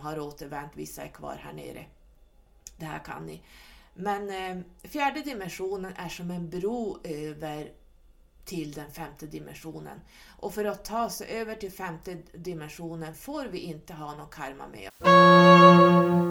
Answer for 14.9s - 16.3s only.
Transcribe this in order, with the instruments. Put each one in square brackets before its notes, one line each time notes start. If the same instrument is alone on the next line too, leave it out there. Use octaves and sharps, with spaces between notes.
[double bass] F3 [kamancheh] C#5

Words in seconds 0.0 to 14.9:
har återvänt, vissa är kvar här nere. Det här kan ni. Men eh, fjärde dimensionen är som en bro över till den femte dimensionen. Och för att ta sig över till femte dimensionen får vi inte ha någon karma med